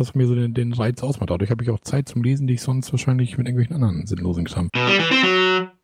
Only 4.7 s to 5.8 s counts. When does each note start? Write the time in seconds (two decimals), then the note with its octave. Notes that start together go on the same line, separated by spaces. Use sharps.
4.75 B2
4.87 G3
4.99 E3
5.11 C4
5.23 F#3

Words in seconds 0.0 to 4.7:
was mir so den, den Reiz ausmacht. Dadurch habe ich auch Zeit zum Lesen, die ich sonst wahrscheinlich mit irgendwelchen anderen sinnlosen Kram